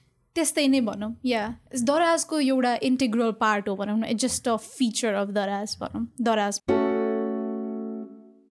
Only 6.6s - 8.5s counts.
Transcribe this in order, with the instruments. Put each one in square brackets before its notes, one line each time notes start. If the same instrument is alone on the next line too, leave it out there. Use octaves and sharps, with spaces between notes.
[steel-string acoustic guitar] A3 C#4 F#4 A4 E5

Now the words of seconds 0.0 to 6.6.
त्यस्तै नै भनौँ। या दराजको एउटा इन्टिग्रल पार्ट हो भनौँ न it's just a feature of Daraz भनौँ Daraz